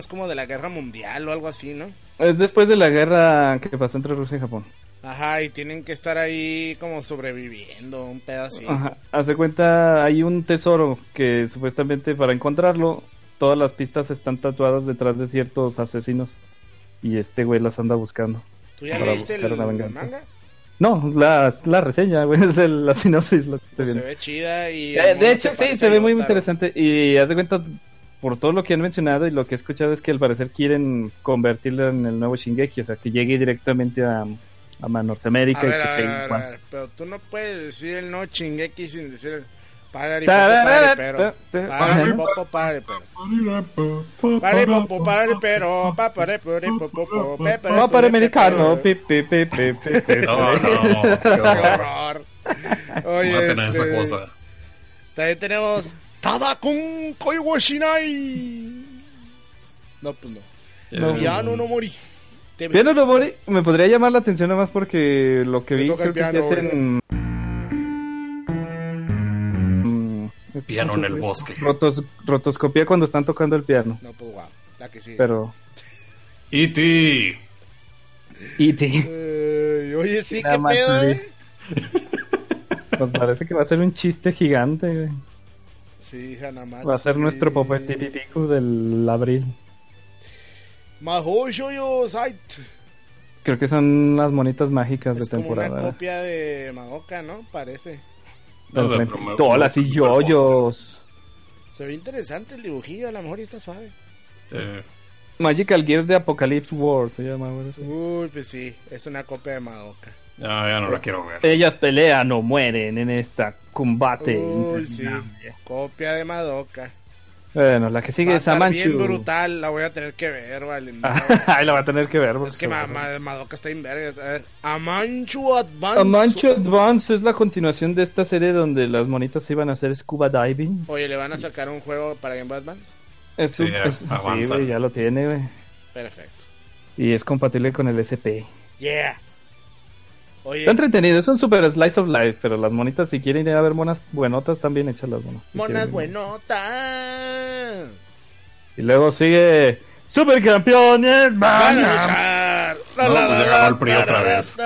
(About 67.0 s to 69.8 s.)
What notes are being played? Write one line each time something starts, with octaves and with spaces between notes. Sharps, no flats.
A#1
D4
E3
G#2
F#2